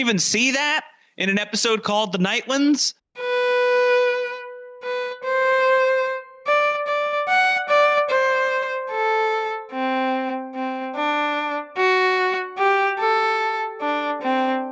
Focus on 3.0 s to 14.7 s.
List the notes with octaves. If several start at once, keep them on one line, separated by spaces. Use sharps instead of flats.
B4
B4
C5
D5
D5
F#5
D5
C5
A4
C4
C4
D4
F#4
G4
A4
D4
C4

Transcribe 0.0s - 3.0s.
even see that in an episode called The Nightlands.